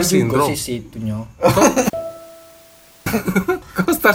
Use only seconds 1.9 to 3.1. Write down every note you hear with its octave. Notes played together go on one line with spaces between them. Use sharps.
E5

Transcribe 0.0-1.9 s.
syndrome. sisi itunya.